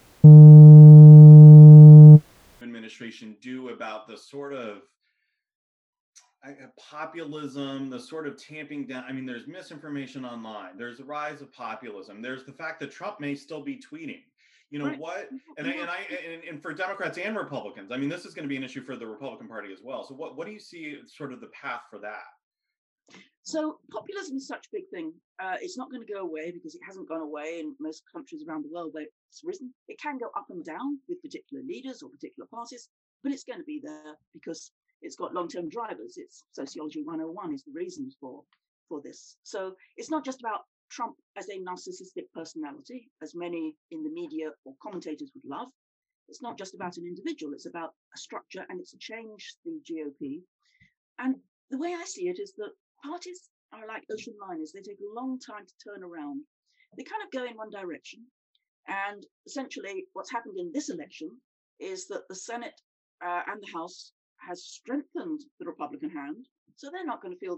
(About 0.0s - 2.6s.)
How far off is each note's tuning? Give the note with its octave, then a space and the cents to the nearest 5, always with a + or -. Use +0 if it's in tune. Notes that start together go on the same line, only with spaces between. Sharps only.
D#3 -45